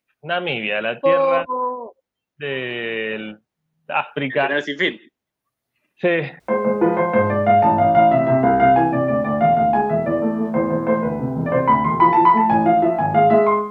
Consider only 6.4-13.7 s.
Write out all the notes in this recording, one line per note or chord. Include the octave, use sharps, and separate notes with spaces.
G#3 C5
G#3 C5
F3 B4
F3 C5
G#2 C5
G#2 D5
G#2 F5
A1 A5
A1 F5
A1 F5
C3 E5
C3 E5
C2 F5
C3 F5
E3 G#5
C3 D5
D2 D5
D2 D5
E1 F5
D2 F5
G#3 G#5
E1 E5
E2 D5
A3
A3
E2 C5
E1 C5
A3 C5
D2 B4
C3
E1
D5
C3 C5
D2 B5
E1 C6
F3 B5
A5
F3
B5
A3 A5
A1 G#5
F3 F5
F3 E5
G#1 G#5
G#3 F5
G#3 E5
C6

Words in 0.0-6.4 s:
Namibia, la tierra oh. del África. sin fin. Sí,